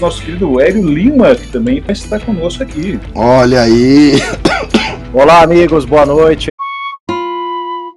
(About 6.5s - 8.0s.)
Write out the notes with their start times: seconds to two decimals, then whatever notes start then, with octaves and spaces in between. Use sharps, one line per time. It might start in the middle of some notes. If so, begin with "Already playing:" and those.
6.59 C#6
7.09 F4 B5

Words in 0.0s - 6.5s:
do nosso querido Hélio Lima, que também vai estar conosco aqui. Olha aí. Olá, amigos, boa noite.